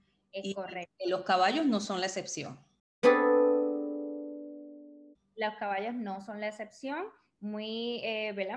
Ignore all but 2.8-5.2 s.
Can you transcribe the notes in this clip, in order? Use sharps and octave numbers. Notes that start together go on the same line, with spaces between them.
B3 C4 D4 G#4 A4 B4